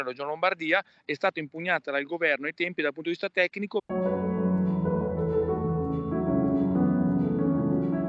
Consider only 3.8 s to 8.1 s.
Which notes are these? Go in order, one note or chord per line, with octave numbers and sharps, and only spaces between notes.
F#3 C#5
F#2 B4
A3
F#2
E3
E2
A3 B4
E2 B4
E3 A4
E2 A4
A4
A3 F#4
E2
C#3
A3
F#3 E4
C#2 C#4
C#3
F#2
E3 B3
F#2
C#3
A3
E3 C#4
C#2
F#3
E4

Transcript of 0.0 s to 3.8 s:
della Regione Lombardia, è stata impugnata dal governo ai tempi dal punto di vista tecnico